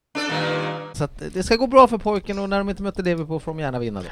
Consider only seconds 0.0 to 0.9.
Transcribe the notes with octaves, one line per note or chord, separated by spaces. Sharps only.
D4 A4 D5
G2 A#2 D#3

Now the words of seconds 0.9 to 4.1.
Så att det ska gå bra för pojken och när de inte möter Liverpool får de gärna vinna då.